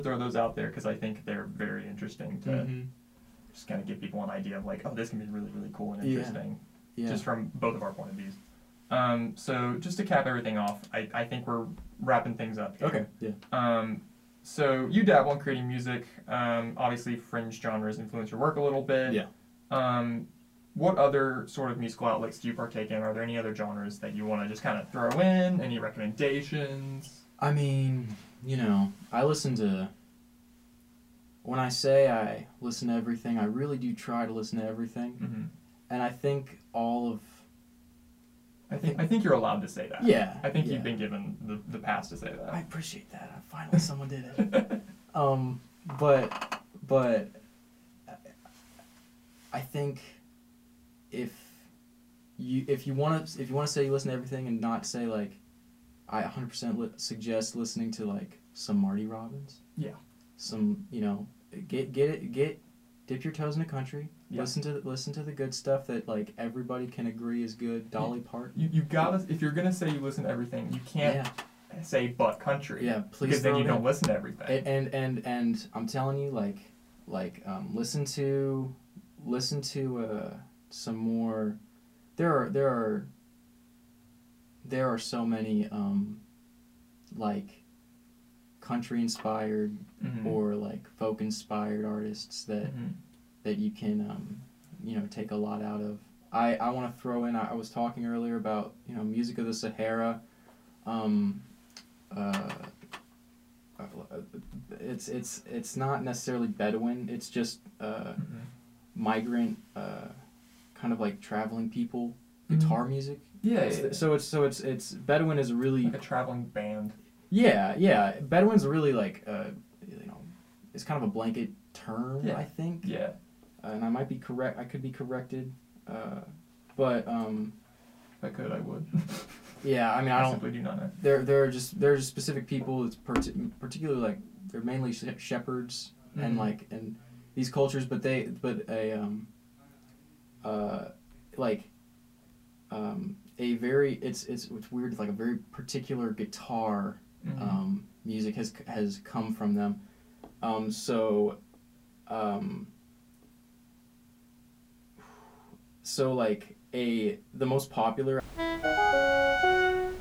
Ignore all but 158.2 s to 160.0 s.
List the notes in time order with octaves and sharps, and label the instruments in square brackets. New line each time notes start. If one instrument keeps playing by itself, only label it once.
[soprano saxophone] E4
[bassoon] D#3 [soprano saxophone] F#5
[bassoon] G#4
C#4
F#4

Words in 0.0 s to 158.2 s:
throw those out there because I think they're very interesting to Mhm. just kind of give people an idea of like, oh, this can be really really cool and interesting, yeah just from both of our point of views. Um, so just to cap everything off, I, I think we're wrapping things up. Here. okay yeah Um, so you dabble in creating music. Um, obviously, fringe genres influence your work a little bit. Yeah. Um, what other sort of musical outlets do you partake in? Are there any other genres that you want to just kind of throw in? Any recommendations? I mean, you know, I listen to. When I say I listen to everything, I really do try to listen to everything, hmm and I think all of. I think I think you're allowed to say that. Yeah. I think yeah. you've been given the, the pass to say that. I appreciate that. I finally someone did it. Um, but but I think if you if you want to if you want to say you listen to everything and not say like I 100% li- suggest listening to like some Marty Robbins. Yeah. Some you know get get it get dip your toes in the country. Yeah. Listen to the, listen to the good stuff that like everybody can agree is good. Dolly Parton. You you gotta if you're gonna say you listen to everything, you can't Yeah. say but country. Yeah. Please. Because then you don't listen to everything. and and and, and I'm telling you, like, like um, listen to, listen to uh, some more. There are there are. There are so many um, like, country inspired Mhm. or like folk inspired artists that Mhm. that you can um, you know take a lot out of. I, I want to throw in. I, I was talking earlier about you know music of the Sahara. Um, uh, it's it's it's not necessarily Bedouin. It's just uh, Mhm. migrant, uh, kind of like traveling people Mhm. guitar music. Yeah, It's- yeah, yeah. So it's so it's it's Bedouin is really like a traveling band. yeah yeah Bedouin's really like uh, you know it's kind of a blanket term Yeah. I think Yeah. and I might be correct. I could be corrected, uh, but um, If I could, I would. yeah. I mean, I I don't. simply do not know. There, there are just there are just specific people. It's parti- particularly like they're mainly she- shepherds and Mhm. like and these cultures, but they but a um, uh, like um, a very it's it's it's weird like a very particular guitar Mhm. um, music has has come from them. Um, so, um, so like a the most popular